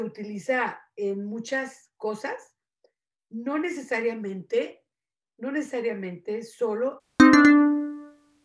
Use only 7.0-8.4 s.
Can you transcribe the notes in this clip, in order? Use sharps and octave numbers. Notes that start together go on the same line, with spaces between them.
C4 D#4
D4
D4